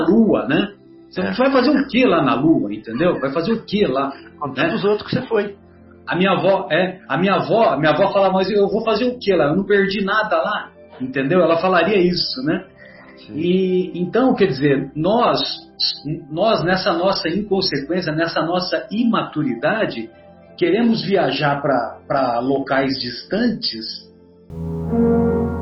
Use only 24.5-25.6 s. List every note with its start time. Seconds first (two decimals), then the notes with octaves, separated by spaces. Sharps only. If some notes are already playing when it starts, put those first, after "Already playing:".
Already playing: E2 C#3
24.87 F#3 A#3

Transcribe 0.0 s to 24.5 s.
Lua, né? Você é. vai fazer o que lá na Lua, entendeu? Vai fazer o que lá? Com né? os outros que você foi. A minha avó, é, a minha avó, minha avó falava, mas eu vou fazer o que lá? Eu não perdi nada lá, entendeu? Ela falaria isso, né? Sim. E então, quer dizer, nós, nós nessa nossa inconsequência, nessa nossa imaturidade, queremos viajar para locais distantes